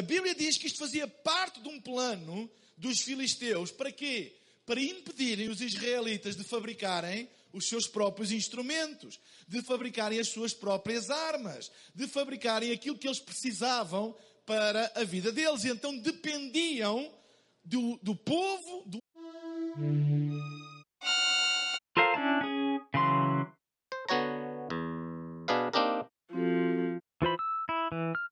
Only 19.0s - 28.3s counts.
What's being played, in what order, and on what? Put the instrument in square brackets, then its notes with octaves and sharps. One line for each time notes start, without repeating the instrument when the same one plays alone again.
[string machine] E4
D3
D#6
[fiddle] F#5 F6
[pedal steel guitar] F4 A4 A#4 C5 F5
C#4 D4 E4 A5
C#4 G#4
C#3 E3 F#3 C6
[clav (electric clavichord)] C5
D3 B3 F#4 C#5 A#5
E2
B2 D4 G#4 B4 F5
A#3 C4 D4 D#4 G4 A#4
[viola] F3 [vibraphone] C4 F#4 A4
[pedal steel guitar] E3 F4 C5 B5
E6
E4
E3
F6